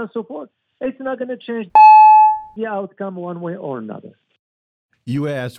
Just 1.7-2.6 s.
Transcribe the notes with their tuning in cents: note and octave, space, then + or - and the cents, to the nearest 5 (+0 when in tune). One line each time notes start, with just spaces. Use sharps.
A5 -40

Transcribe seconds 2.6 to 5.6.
the outcome one way or another. You asked